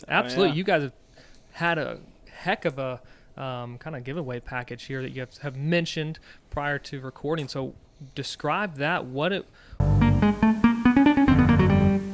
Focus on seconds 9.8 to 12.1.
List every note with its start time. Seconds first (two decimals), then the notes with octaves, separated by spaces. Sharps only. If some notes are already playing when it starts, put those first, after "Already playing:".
Already playing: G#1 G2 D3
10.01 A#3
10.22 G#3
10.43 A3
10.64 A#3
10.85 B3
10.96 C#4
11.06 D4
11.17 C#4
11.27 G1 F2 D3 C4
11.39 B3
11.49 A#3
11.59 F#3
11.70 G3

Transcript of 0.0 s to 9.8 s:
Absolutely. yeah. You guys have had a heck of a um, kind of giveaway package here that you have, have mentioned prior to recording. So describe that. What it,